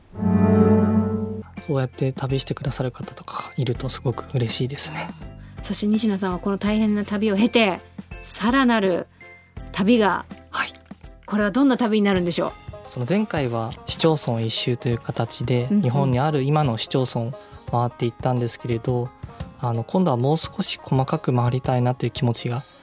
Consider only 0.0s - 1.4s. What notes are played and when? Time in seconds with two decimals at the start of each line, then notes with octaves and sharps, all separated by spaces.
0.14 G2 F#3 G#3 A3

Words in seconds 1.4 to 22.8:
そうやって旅してくださる方とかいるとすごく嬉しいですね。そして西野さんはこの大変な旅を経てさらなる旅がはい。これはどんな旅になるんでしょその前回は市町村一周という形でうんうん日本にある今の市町村を回っていったんですけれど、あの今度はもう少し細かく回りたいなという気持ちが